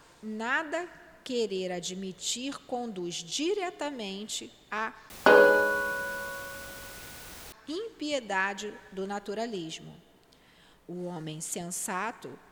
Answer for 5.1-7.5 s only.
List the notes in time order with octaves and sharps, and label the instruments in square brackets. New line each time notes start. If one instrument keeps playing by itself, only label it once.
[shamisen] G#3 D4 D#4 [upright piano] B4 C#5 [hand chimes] F#6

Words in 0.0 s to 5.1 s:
nada querer admitir conduz diretamente à